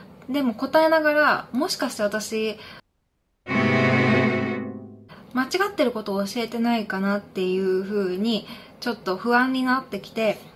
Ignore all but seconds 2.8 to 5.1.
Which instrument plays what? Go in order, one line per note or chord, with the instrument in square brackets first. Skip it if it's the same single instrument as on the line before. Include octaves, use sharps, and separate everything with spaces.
[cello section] G#2 C3 A3 B3 C4 F#4